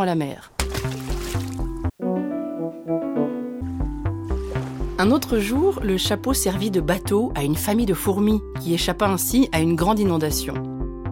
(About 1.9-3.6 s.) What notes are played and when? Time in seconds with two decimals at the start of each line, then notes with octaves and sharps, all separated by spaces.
2.02 F#3 B3
2.16 D4
2.31 E4
2.58 E3
2.87 E3 E4
3.02 C#4
3.16 D3 B3